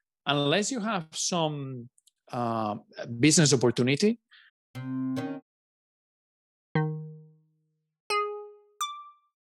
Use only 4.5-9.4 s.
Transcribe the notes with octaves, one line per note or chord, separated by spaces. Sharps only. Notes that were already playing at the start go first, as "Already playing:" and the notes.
C3
D#3 C#4 D#4
D#3
G#4
D6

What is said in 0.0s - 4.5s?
unless you have some uh, business opportunity